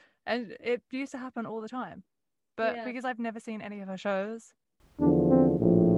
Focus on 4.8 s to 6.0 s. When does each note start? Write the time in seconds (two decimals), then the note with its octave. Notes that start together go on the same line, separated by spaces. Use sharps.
5.00 E2 D3 F3 D4
5.29 C4
5.59 A#1 A2 F3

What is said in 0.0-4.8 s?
And it used to happen all the time. But Yeah. because I've never seen any of her shows,